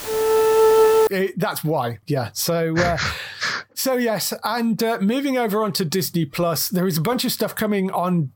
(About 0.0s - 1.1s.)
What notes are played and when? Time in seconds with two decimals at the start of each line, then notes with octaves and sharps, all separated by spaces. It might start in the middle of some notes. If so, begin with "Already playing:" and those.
0.11 A4